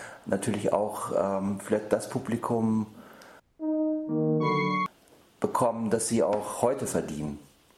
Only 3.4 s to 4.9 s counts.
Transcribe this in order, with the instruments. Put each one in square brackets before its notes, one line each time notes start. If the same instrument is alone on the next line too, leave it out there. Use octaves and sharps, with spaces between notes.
[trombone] D#4
[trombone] D#3 [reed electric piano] A#3
[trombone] D3 [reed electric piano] F#3 B5 [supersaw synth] C#6 C7